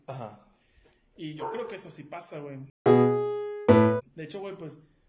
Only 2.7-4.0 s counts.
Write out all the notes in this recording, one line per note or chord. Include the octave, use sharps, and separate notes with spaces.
B2 G#4
A2 B4